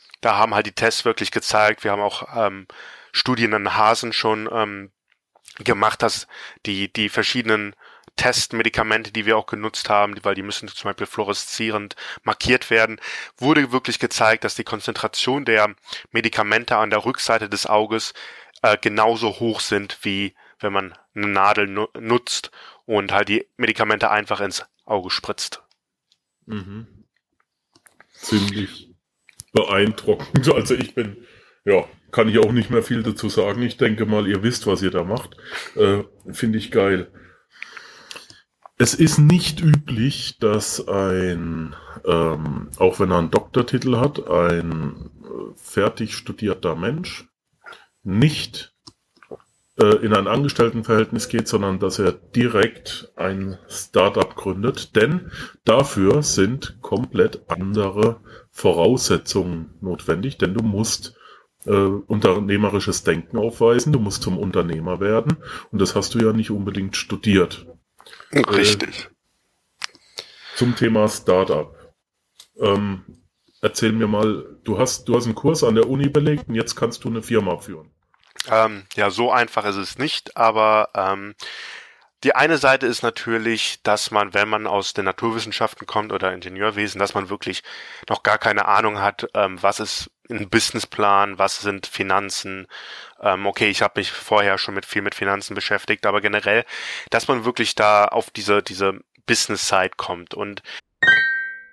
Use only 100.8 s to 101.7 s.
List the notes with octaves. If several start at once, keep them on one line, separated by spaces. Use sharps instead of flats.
G6 A#6 B6 C#7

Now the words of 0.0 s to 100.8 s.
da haben halt die Tests wirklich gezeigt, wir haben auch ähm, Studien an Hasen schon ähm, gemacht, dass die, die verschiedenen Testmedikamente, die wir auch genutzt haben, weil die müssen zum Beispiel fluoreszierend markiert werden, wurde wirklich gezeigt, dass die Konzentration der Medikamente an der Rückseite des Auges äh, genauso hoch sind, wie wenn man eine Nadel nu nutzt und halt die Medikamente einfach ins Auge spritzt. Mhm. Ziemlich beeindruckend. Also ich bin, ja, kann ich auch nicht mehr viel dazu sagen. Ich denke mal, ihr wisst, was ihr da macht. Äh, Finde ich geil. Es ist nicht üblich, dass ein, ähm, auch wenn er einen Doktortitel hat, ein äh, fertig studierter Mensch nicht äh, in ein Angestelltenverhältnis geht, sondern dass er direkt ein Startup gründet. Denn dafür sind komplett andere Voraussetzungen notwendig, denn du musst äh, unternehmerisches Denken aufweisen, du musst zum Unternehmer werden und das hast du ja nicht unbedingt studiert. Richtig. Äh, zum Thema Startup. Ähm, erzähl mir mal, du hast, du hast einen Kurs an der Uni belegt und jetzt kannst du eine Firma führen. Ähm, ja, so einfach ist es nicht, aber ähm, die eine Seite ist natürlich, dass man, wenn man aus den Naturwissenschaften kommt oder Ingenieurwesen, dass man wirklich noch gar keine Ahnung hat, ähm, was ist ein Businessplan, was sind Finanzen. Ähm, okay, ich habe mich vorher schon mit viel mit Finanzen beschäftigt, aber generell, dass man wirklich da auf diese diese Business Side kommt und